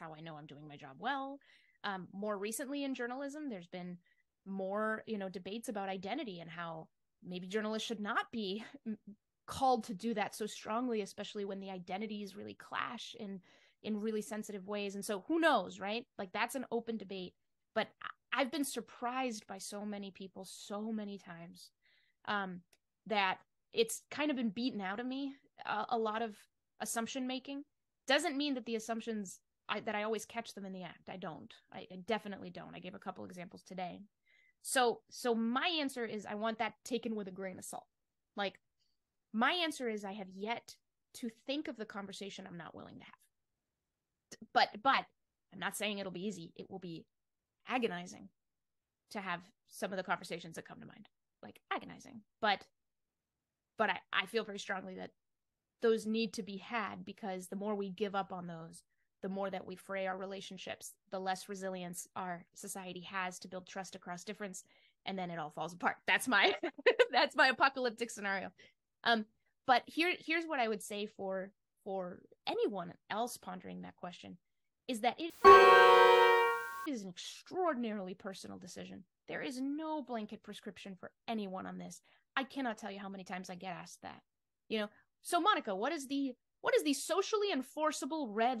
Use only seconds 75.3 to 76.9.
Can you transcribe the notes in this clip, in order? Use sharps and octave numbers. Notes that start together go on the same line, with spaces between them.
F#3 G4 A#4 B4 C#6 G6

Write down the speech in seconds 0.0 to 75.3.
how i know i'm doing my job well um, more recently in journalism there's been more you know debates about identity and how maybe journalists should not be called to do that so strongly especially when the identities really clash in in really sensitive ways and so who knows right like that's an open debate but i've been surprised by so many people so many times um that it's kind of been beaten out of me a, lot of assumption making doesn't mean that the assumptions I, that I always catch them in the act. I don't. I, I definitely don't. I gave a couple examples today. So so my answer is I want that taken with a grain of salt. Like my answer is I have yet to think of the conversation I'm not willing to have. But but I'm not saying it'll be easy. It will be agonizing to have some of the conversations that come to mind. Like agonizing. But but I, I feel very strongly that those need to be had because the more we give up on those the more that we fray our relationships the less resilience our society has to build trust across difference and then it all falls apart. That's my that's my apocalyptic scenario. Um but here here's what i would say for for anyone else pondering that question is that it